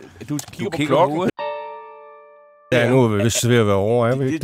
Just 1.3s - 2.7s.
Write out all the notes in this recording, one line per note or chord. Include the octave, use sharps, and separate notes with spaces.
A4 D5 A5 A#5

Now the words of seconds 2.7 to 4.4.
Ja, nu er vi vist ved at være over, er vi ikke det?